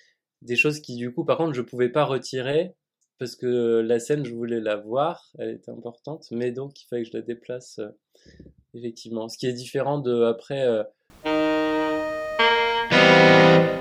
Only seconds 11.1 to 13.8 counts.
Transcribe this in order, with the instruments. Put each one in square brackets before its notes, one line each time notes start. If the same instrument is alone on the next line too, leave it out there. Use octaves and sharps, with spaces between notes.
[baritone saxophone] D#3 [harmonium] D#5
[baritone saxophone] A#3
[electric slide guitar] E3 D5 F5 [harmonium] G3 C4 D#5 [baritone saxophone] B3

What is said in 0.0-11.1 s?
Des choses qui du coup, par contre, je pouvais pas retirer parce que la scène, je voulais la voir, elle était importante, mais donc il fallait que je la déplace euh, effectivement. Ce qui est différent de après euh,